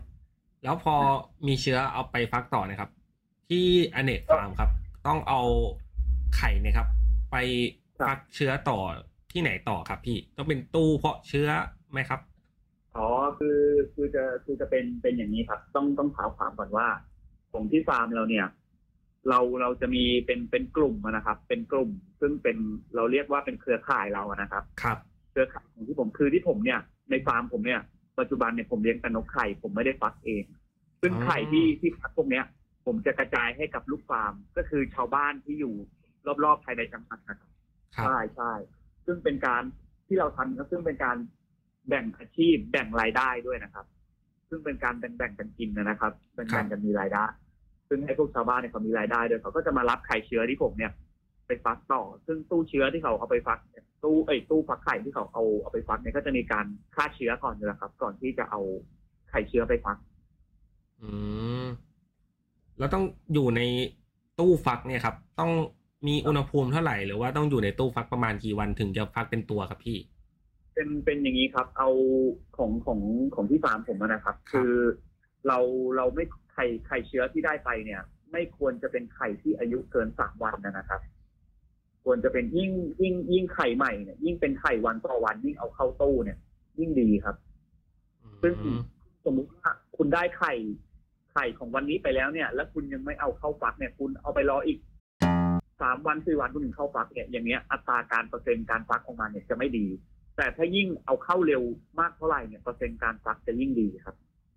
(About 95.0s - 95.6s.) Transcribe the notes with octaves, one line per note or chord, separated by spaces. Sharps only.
F2